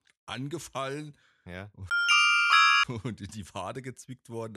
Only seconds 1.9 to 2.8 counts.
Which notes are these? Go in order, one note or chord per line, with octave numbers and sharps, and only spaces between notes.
F6
D6 D#6 D7 F7
C#6 D#6 E6 G#6 D7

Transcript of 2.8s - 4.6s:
und in die Wade gezwickt worden.